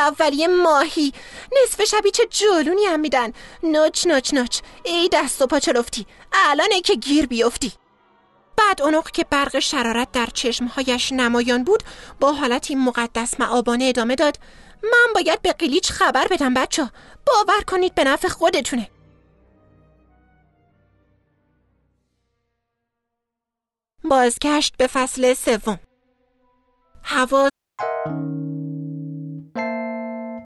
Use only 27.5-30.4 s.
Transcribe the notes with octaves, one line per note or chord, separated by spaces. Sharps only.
A#4 D#5 E5 F#5 G#5 C6
D#3 C#4
A#3 C5 E5 A5 C7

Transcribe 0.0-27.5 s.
اولی ماهی. نصف شبی چه جلونی هم میدن. نوچ نوچ نوچ. ای دست و پا چلفتی الانه که گیر بیفتی. بعد اونق که برق شرارت در چشمهایش نمایان بود با حالتی مقدس معابانه ادامه داد من باید به قلیچ خبر بدم بچه باور کنید به نفع خودتونه. بازگشت به فصل سوم هوا